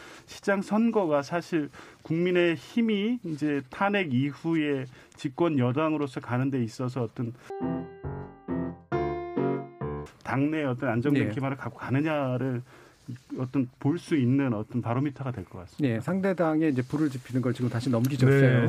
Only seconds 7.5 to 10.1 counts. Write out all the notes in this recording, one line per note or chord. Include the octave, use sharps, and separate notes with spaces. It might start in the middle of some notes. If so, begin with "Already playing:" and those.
Already playing: G4
F2 C3 E3
F#1
F2 C3 E3
D2 F4
C#3 F#3 A#3
D2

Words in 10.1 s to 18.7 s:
당내 어떤 안정된 네. 기반을 갖고 가느냐를 어떤 볼 수 있는 어떤 바로미터가 될 것 같습니다. 네, 상대당에 이제 불을 지피는 걸 지금 다시 넘기셨어요.